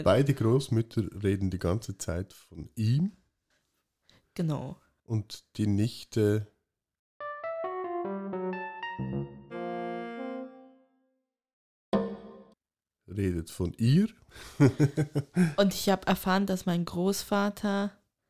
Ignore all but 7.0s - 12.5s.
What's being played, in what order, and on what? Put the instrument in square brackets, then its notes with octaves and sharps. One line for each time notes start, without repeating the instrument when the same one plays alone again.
[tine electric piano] D5
E5
F#4
F4
G3
F#3
A5
A#5
C2
C#2
[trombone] F3 [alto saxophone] A#3
[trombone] C4
[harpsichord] C2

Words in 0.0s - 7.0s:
Beide Großmütter reden die ganze Zeit von ihm Genau. und die Nichte